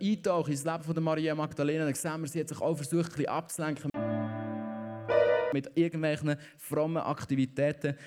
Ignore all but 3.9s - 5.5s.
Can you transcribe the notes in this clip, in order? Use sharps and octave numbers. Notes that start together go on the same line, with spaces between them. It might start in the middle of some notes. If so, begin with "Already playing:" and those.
A2 D4
A#4 B4 D5 D#5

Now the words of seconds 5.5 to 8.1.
mit irgendwelchen frommen Aktivitäten.